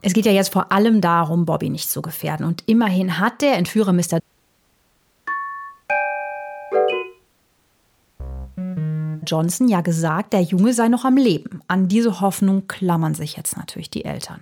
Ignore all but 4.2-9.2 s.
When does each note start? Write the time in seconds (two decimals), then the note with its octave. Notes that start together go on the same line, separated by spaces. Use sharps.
5.27 C#6 A6
5.90 D5 G5 G#5 G6 D7 D#7
6.72 G4 A4 B4 D5 F#5
6.88 F#4 A#4 D#7 F#7
8.20 C2
8.57 F#3
8.77 D#3